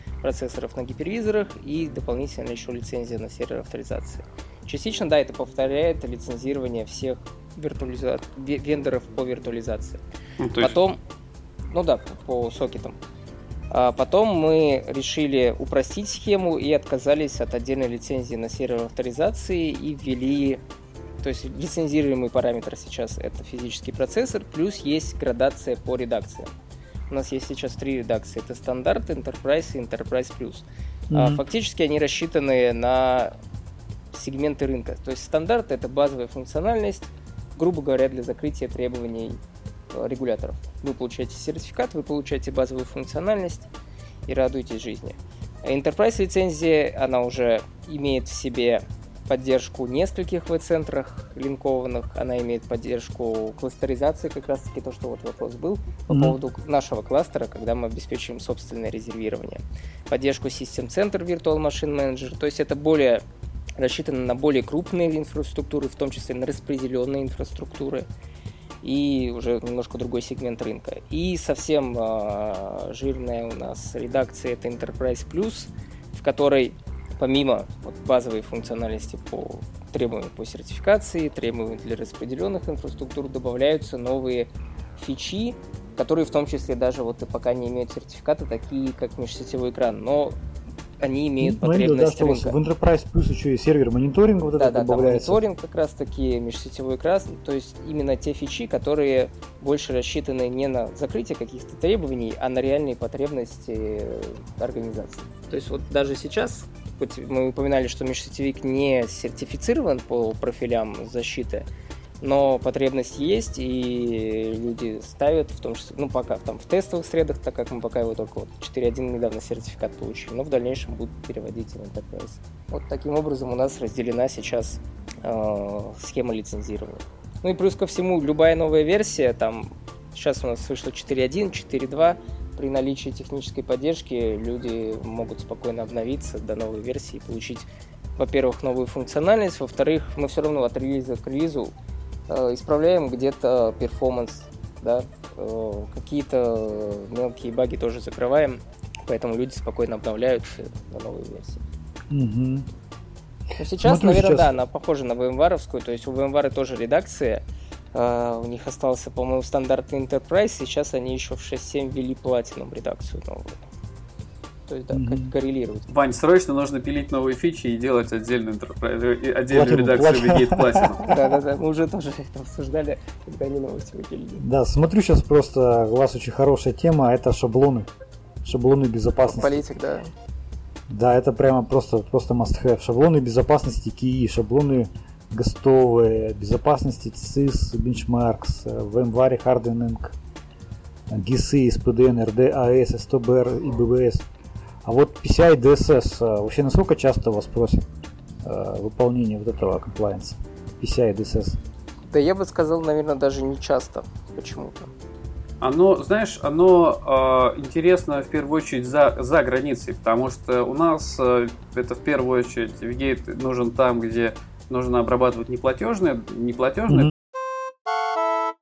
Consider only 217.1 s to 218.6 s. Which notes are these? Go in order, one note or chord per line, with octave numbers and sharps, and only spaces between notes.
C5
A4 F5 F#5 C#6
E4 A4 E5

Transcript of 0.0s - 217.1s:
процессоров на гипервизорах и дополнительно еще лицензия на сервер авторизации. Частично, да, это повторяет лицензирование всех виртуализа... вендоров по виртуализации. Ну, есть... Потом, ну да, по, сокетам. Потом мы решили упростить схему и отказались от отдельной лицензии на сервер авторизации и ввели, то есть лицензируемый параметр сейчас это физический процессор, плюс есть градация по редакциям. У нас есть сейчас три редакции. Это стандарт, Enterprise и Enterprise Plus. Mm-hmm. Фактически они рассчитаны на сегменты рынка. То есть стандарт это базовая функциональность, грубо говоря, для закрытия требований регуляторов. Вы получаете сертификат, вы получаете базовую функциональность и радуетесь жизни. Enterprise лицензия, она уже имеет в себе поддержку нескольких веб-центрах линкованных, она имеет поддержку кластеризации, как раз таки то, что вот вопрос был по mm-hmm. поводу нашего кластера, когда мы обеспечиваем собственное резервирование. Поддержку System Center Virtual Machine Manager, то есть это более рассчитано на более крупные инфраструктуры, в том числе на распределенные инфраструктуры и уже немножко другой сегмент рынка. И совсем э, жирная у нас редакция это Enterprise Plus, в которой помимо вот, базовой функциональности по требованиям по сертификации, требованиям для распределенных инфраструктур добавляются новые фичи, которые в том числе даже вот и пока не имеют сертификата, такие как межсетевой экран. Но они имеют ну, потребность да, рынка. В Enterprise Plus еще и сервер мониторинга вот да, это да, добавляется. Да, мониторинг как раз таки, межсетевой экран, то есть именно те фичи, которые больше рассчитаны не на закрытие каких-то требований, а на реальные потребности организации. То есть вот даже сейчас, хоть мы упоминали, что межсетевик не сертифицирован по профилям защиты, но потребность есть, и люди ставят, в том числе, ну, пока там в тестовых средах, так как мы пока его только вот 4.1 недавно сертификат получили, но в дальнейшем будут переводить в Enterprise. Вот таким образом у нас разделена сейчас э, схема лицензирования. Ну и плюс ко всему, любая новая версия, там, сейчас у нас вышло 4.1, 4.2, при наличии технической поддержки люди могут спокойно обновиться до новой версии и получить, во-первых, новую функциональность, во-вторых, мы все равно от релиза к релизу исправляем где-то перформанс, да, э, какие-то мелкие баги тоже закрываем, поэтому люди спокойно обновляются на новые версии. Угу. Ну, сейчас, Смотрю, наверное, сейчас... да, она похожа на VMware, то есть у VMware тоже редакция, Uh, у них остался, по-моему, стандартный Enterprise, сейчас они еще в 6.7 ввели Platinum редакцию новую. То есть, да, mm-hmm. коррелировать. Вань, срочно нужно пилить новые фичи и делать отдельную, э, отдельную редакцию Vigate Platinum. Да-да-да, мы уже тоже это обсуждали, когда они новости выпилили. Да, смотрю сейчас просто, у вас очень хорошая тема, это шаблоны. Шаблоны безопасности. Политик, да. Да, это прямо просто, просто must have. Шаблоны безопасности KI, шаблоны ГОСТовые, безопасности CIS, Benchmarks, VMware Hardening, GISы, SPDN, RD, AS, STBR и BBS. А вот PCI DSS, э, вообще насколько часто вас просят э, выполнение вот этого комплайенса? PCI DSS. Да я бы сказал, наверное, даже не часто почему-то. Оно, знаешь, оно э, интересно в первую очередь за, за границей, потому что у нас э, это в первую очередь Вигейт нужен там, где нужно обрабатывать не платежные, не платежные mm-hmm.